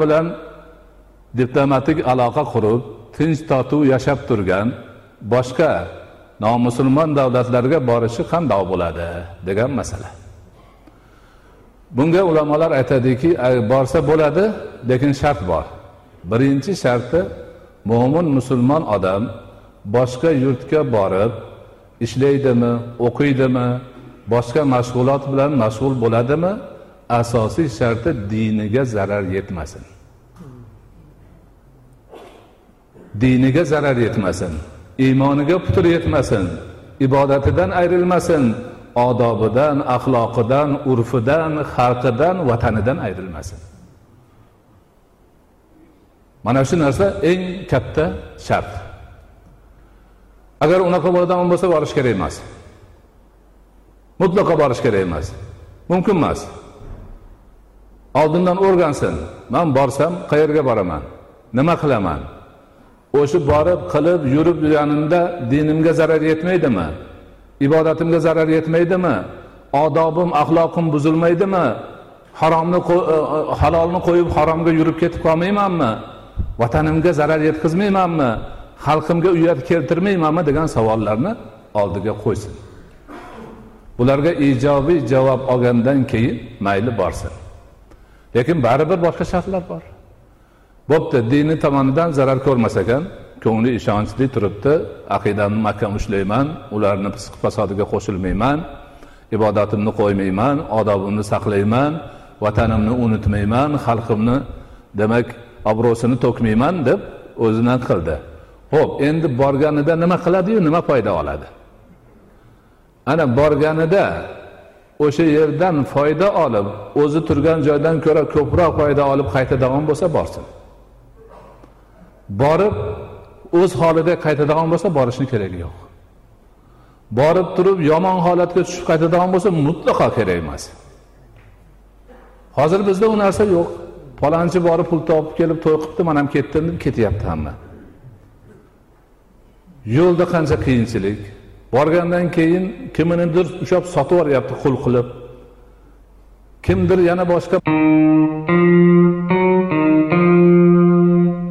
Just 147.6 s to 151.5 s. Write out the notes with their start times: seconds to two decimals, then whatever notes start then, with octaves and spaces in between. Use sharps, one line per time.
147.67 D#3
148.49 F3
149.30 F#3
149.71 D#3
150.12 F3